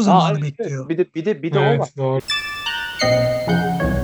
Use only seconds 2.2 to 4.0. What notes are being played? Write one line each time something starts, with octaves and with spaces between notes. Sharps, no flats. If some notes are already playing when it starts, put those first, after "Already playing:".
D6 A6 E7
A#5 F#6 G6
B1 C4 D#5 C7 C#7
F2 C#3 F#5 G6
C2 F2 E3 C#5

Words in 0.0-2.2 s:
zamanı Aa, bekliyor. Bir de bir de bir de evet, o var. Doğru.